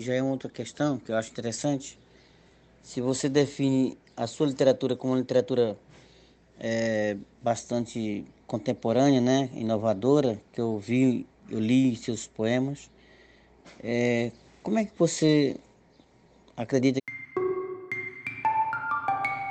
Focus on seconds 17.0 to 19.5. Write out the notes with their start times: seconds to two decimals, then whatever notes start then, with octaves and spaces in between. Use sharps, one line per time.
17.08 C7
17.37 F#4
17.92 C7
18.27 D7
18.45 A5
18.73 F6
18.91 D6
19.08 G5
19.25 C#7